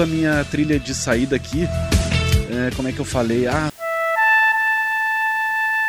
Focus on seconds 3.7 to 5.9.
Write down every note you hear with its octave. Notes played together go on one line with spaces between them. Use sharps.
E5
A5
A5